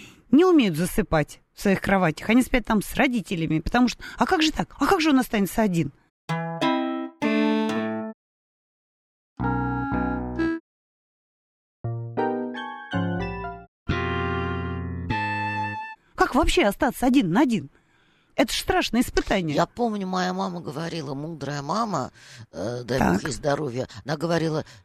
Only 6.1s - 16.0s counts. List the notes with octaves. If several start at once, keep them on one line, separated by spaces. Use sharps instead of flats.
E3
C4 E4 D#5
A3 D4
A2
B1 C#4 A#4
B1 B2
E4
A#2
B3 D#4 G4 A4 A#4 G5
G#5 A5 C#6 G6 G#6
G#2 F3 C#4 F#5 F#6 G6
A#1 G4 B5 A6 E7
F5
F2 B2 F4 G4
G#2 A5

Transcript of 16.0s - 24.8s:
Как вообще остаться один на один? Это же страшное испытание. Я помню, моя мама говорила, мудрая мама, э, дай бог ей здоровья, она говорила,